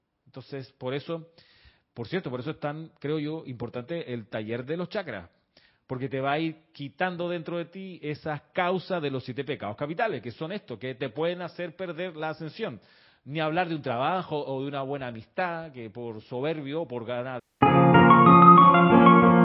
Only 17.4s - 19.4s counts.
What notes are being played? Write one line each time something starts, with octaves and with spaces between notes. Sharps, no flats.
C#3 F3 A#3 G#4
C#3 F3 A#3 A#4
C#6
F3 C#4 D#6
D#6
F3 C#4 C#6
F5
F3 A#3 C#4
C#6
F3 A#3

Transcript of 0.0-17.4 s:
Entonces, por eso por cierto, por eso es tan, creo yo, importante el taller de los chakras, porque te va a ir quitando dentro de ti esas causas de los siete pecados capitales, que son estos, que te pueden hacer perder la ascensión. Ni hablar de un trabajo o de una buena amistad, que por soberbio, por ganas